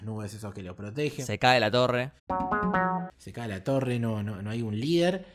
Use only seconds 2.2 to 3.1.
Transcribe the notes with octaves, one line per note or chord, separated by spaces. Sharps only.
F#3 C#4
C#4
G#3 B3
F#3
F3 F#3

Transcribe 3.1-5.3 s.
Se cae la torre, no, no, no hay un líder.